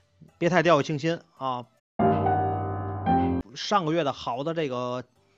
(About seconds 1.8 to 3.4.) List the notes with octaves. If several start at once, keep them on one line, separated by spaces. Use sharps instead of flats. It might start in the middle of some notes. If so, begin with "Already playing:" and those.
A1 G2 D#3 F5
F#5
F1 F2 C3 G5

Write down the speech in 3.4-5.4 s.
上个月的好的这个。